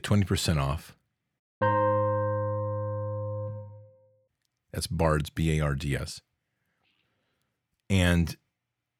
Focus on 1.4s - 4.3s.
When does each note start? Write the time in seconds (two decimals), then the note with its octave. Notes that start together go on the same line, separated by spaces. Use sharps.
1.61 G#2 C5 A#5 G6